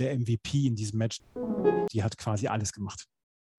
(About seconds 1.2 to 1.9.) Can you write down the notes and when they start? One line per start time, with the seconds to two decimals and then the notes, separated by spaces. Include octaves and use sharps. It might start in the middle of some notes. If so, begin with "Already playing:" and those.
1.36 B3
1.43 A3
1.50 G#3
1.58 F#3
1.64 F3 G#4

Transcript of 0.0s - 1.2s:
der MVP in diesem Match.